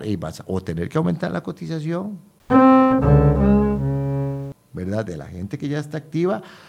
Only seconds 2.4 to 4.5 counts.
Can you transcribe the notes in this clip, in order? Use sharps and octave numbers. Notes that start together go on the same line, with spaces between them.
C4
C#2 D3
G#3
C#3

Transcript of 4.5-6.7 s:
¿verdad? De la gente que ya está activa,